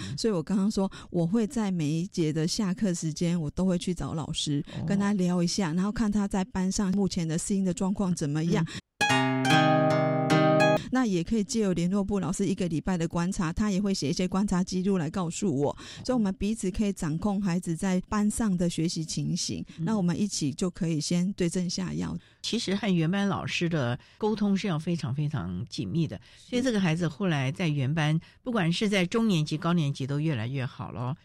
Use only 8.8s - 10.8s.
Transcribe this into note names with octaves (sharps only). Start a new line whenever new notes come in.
G#5
C3 A#5
G5
D#3 G3 G#5
C3
D#3 G3
G#5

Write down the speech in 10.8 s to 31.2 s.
那也可以借由联络部老师一个礼拜的观察，他也会写一些观察记录来告诉我，所以我们彼此可以掌控孩子在班上的学习情形。那我们一起就可以先对症下药。其实和原班老师的沟通是要非常非常紧密的，所以这个孩子后来在原班，不管是在中年级、高年级，都越来越好了。